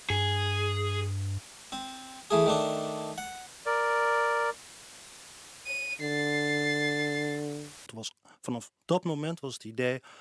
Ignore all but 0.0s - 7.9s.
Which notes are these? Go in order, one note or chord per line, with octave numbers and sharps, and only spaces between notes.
G2 G#4
C4
E3 A3 G#4
D#3 A3 D4
F#5
A#4 D5
D#7
D3 A6 C7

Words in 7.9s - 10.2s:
Toen was, vanaf dat moment was het idee,